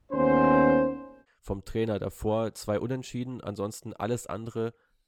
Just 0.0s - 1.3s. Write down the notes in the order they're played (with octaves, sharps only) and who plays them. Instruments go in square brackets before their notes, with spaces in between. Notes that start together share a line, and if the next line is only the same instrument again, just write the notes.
[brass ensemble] D#2 B3 C#4 C5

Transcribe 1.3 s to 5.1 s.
vom Trainer. Davor zwei Unentschieden, ansonsten alles andere,